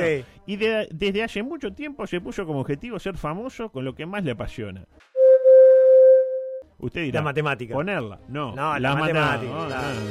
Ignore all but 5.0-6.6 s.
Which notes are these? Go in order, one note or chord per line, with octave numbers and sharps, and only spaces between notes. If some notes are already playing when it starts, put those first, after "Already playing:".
C5
C5